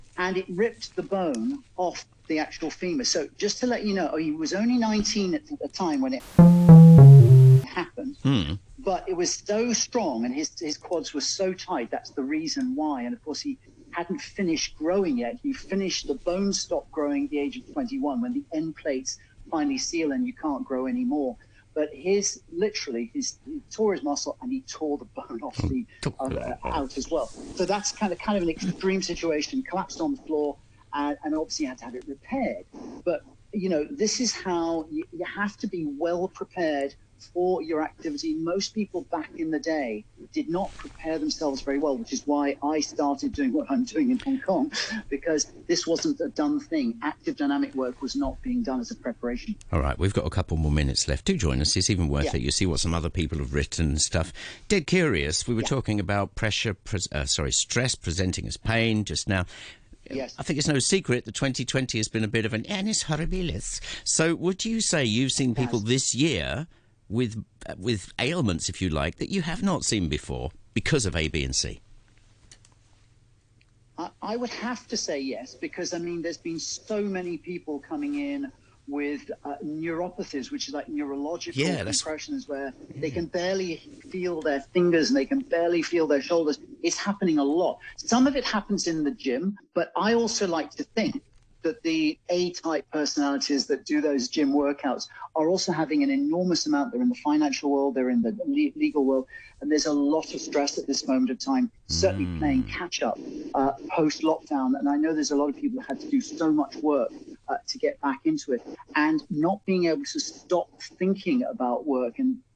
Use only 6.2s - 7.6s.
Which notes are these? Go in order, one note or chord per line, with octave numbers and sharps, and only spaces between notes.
F3
E3
C#3
A#2
C3